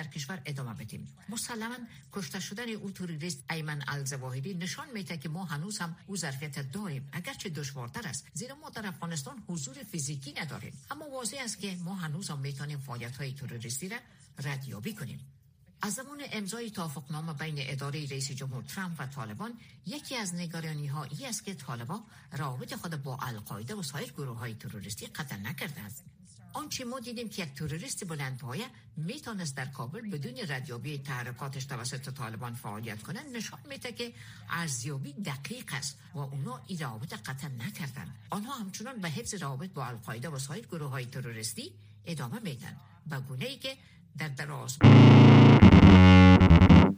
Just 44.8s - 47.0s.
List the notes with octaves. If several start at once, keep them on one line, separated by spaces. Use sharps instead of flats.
A2 C#3
F#2 A2
E2 G2
E2 G2
F#2
F#2
E2
F#2
E2 G2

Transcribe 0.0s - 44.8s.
کشور ادامه بدیم. مسلما کشته شدن او توریست ایمن الزواهری نشان میده که ما هنوز هم او ظرفیت داریم اگرچه دشوارتر است. زیرا ما در افغانستان حضور فیزیکی نداریم. اما واضح است که ما هنوز هم می‌تونیم فعالیت های توریستی را ردیابی کنیم. از زمان امضای توافقنامه بین اداره رئیس جمهور ترامپ و طالبان یکی از نگرانی ها ای است که طالبان رابط خود با القاعده و سایر گروه های تروریستی قطع نکرده است. آنچه ما دیدیم که یک تروریست بلند پایه می‌تونست در کابل بدون ردیابی تحرکاتش توسط طالبان فعالیت کنند نشان میده که ارزیابی دقیق است و اونا این روابط قطع نکردن آنها همچنان به حفظ روابط با القاعده و سایر گروه های تروریستی ادامه میدن به گونه ای که در دراز